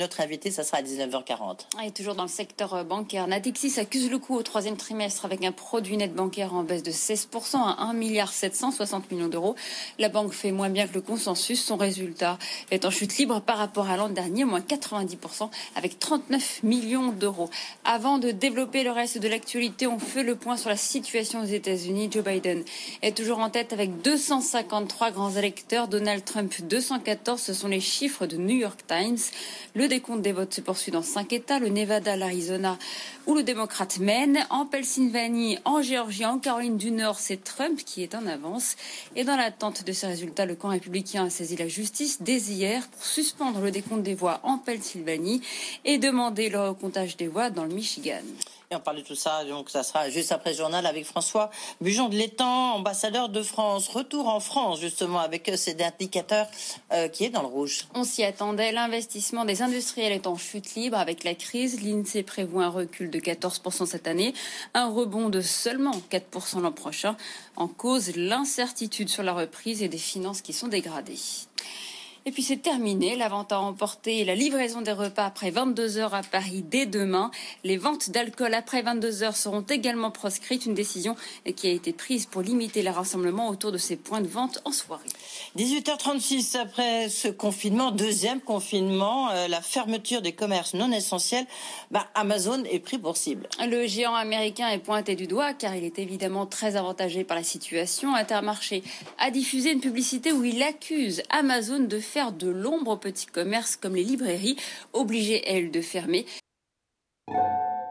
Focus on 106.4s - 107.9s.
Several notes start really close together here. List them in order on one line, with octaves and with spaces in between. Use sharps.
G#5 A5 F#5 C5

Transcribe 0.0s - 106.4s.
notre invité. Ça sera à 19h40. Et toujours dans le secteur euh, bancaire, Natixis accuse le coup au troisième trimestre avec un produit net bancaire en baisse de 16% à 1 milliard 760 millions d'euros. La banque fait moins bien que le consensus. Son résultat est en chute libre par rapport à l'an dernier, moins 90% avec 39 millions d'euros. Avant de développer le reste de l'actualité, on fait le point sur la situation aux États-Unis. Joe Biden est toujours en tête avec 253 grands électeurs, Donald Trump 214, ce sont les chiffres de New York Times. Le décompte des votes se poursuit dans cinq États, le Nevada, l'Arizona, où le démocrate mène. En Pennsylvanie, en Géorgie, en Caroline du Nord, c'est Trump qui est en avance. Et dans l'attente de ces résultats, le camp républicain a saisi la justice dès hier pour suspendre le décompte des voix en Pennsylvanie et demander le recomptage des voix dans le Michigan. Et on parle de tout ça, donc ça sera juste après le journal avec François Bujon de l'Étang, ambassadeur de France. Retour en France, justement, avec ces indicateurs euh, qui est dans le rouge. On s'y attendait. L'investissement des industriels est en chute libre avec la crise. L'INSEE prévoit un recul de 14% cette année, un rebond de seulement 4% l'an prochain. En cause, l'incertitude sur la reprise et des finances qui sont dégradées. Et puis c'est terminé, la vente à emporter et la livraison des repas après 22 heures à Paris dès demain. Les ventes d'alcool après 22 heures seront également proscrites, une décision qui a été prise pour limiter les rassemblements autour de ces points de vente en soirée. 18h36 après ce confinement, deuxième confinement, euh, la fermeture des commerces non essentiels, bah, Amazon est pris pour cible. Le géant américain est pointé du doigt car il est évidemment très avantagé par la situation. Intermarché a diffusé une publicité où il accuse Amazon de faire de l'ombre aux petits commerces comme les librairies, obligées, elles, de fermer.